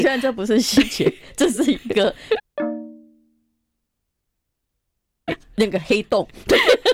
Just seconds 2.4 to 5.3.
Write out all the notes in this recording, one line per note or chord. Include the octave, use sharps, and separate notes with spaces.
A#3 D#4 D5